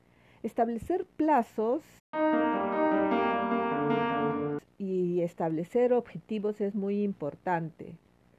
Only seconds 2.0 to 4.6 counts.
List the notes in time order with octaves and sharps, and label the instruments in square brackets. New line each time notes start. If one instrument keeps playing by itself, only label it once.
[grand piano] D#4
A#3
G3
D#4
G3
A#3
G3
A#3
D3
A#3
D3
D3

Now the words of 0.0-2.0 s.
Establecer plazos